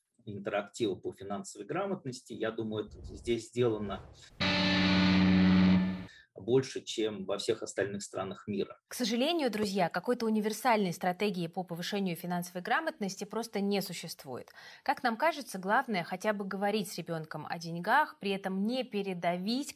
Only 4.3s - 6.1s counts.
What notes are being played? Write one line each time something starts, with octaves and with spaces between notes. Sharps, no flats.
F#2 D4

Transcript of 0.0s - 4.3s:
интерактива по финансовой грамотности. Я думаю, это здесь сделано